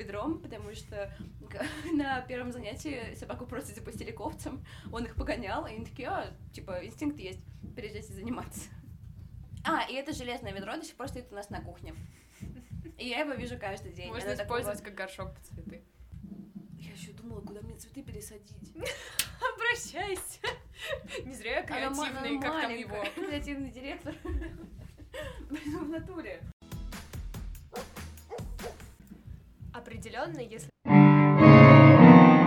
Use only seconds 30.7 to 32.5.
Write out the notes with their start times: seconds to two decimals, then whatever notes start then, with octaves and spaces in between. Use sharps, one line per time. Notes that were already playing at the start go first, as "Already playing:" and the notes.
30.87 D3 G3
31.39 D#2 A2 C#3 D#4 C5 C#5
31.96 D#3 F3 B3 C4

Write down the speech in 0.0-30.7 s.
ведром, потому что на первом занятии собаку просто запустили ковцем, он их погонял, и они такие, а, типа, инстинкт есть, переезжайте заниматься. А, и это железное ведро до сих пор стоит у нас на кухне. И я его вижу каждый день. Можно использовать такого... как горшок под цветы. Я еще думала, куда мне цветы пересадить. Обращайся. Не зря я креативный, как там его. Креативный директор. Блин, в натуре. определенно, если